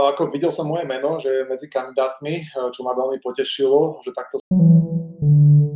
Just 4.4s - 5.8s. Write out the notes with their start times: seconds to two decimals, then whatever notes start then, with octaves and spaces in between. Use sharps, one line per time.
4.51 F#3
4.59 E3
5.22 D3